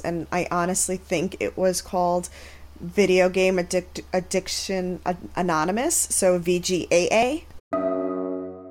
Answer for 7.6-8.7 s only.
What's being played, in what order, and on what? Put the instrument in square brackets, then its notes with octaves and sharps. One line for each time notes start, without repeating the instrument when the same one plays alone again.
[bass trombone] F#2 [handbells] D4 E5 D#6